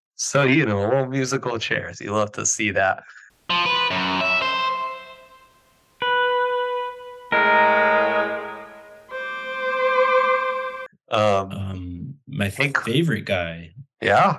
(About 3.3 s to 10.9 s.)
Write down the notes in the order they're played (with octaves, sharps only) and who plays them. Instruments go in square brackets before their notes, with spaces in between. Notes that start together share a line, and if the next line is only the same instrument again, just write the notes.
[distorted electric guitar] F3
B4
F#2
E5
C5
[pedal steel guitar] B4
[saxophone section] A2 G#3 [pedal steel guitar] A#4
[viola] C5 D6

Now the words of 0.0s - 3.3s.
So, you know, a little musical chairs. You love to see that.